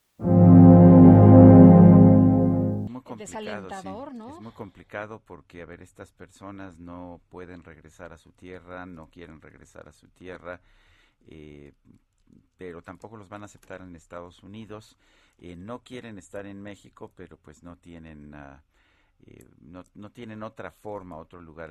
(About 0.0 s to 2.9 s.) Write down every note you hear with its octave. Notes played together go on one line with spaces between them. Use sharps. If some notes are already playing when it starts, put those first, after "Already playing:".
G#1 G#2 F3 G#3 C4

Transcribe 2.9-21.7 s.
muy eh, complicado. desalentador, sí. ¿no? Es muy complicado porque, a ver, estas personas no pueden regresar a su tierra, no quieren regresar a su tierra, eh, pero tampoco los van a aceptar en Estados Unidos. Eh, no quieren estar en México, pero pues no tienen... ah, eh, no, no tienen otra forma, otro lugar